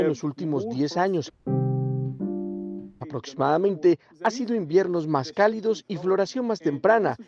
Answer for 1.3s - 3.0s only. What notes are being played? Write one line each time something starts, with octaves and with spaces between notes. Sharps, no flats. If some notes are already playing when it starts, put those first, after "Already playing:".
C3 D#3 G3 C4 G4
G3 D4 F4